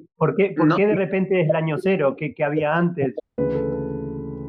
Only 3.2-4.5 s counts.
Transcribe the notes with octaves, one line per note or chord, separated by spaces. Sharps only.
D2 C#3 E3 B4
A4
A4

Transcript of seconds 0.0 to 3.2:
¿Por qué, por qué de repente es el año cero? ¿Qué, ¿Qué, había antes?